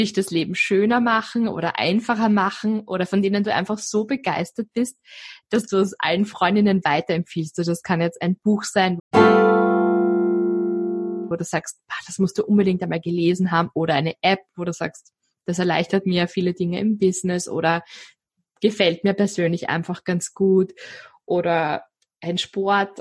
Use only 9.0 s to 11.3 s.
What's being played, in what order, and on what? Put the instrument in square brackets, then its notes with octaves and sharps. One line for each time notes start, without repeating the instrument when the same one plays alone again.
[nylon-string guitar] G3 A3 B3 F4 G4 A4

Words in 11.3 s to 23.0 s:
wo du sagst, das musst du unbedingt einmal gelesen haben oder eine App, wo du sagst, das erleichtert mir viele Dinge im Business oder gefällt mir persönlich einfach ganz gut oder ein Sport